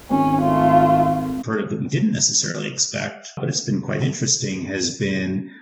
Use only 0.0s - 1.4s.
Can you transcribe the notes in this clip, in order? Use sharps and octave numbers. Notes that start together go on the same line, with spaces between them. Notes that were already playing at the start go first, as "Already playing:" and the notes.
G#1 C#4
A3 F4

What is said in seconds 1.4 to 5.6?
heard of that we didn't necessarily expect, but it's been quite interesting has been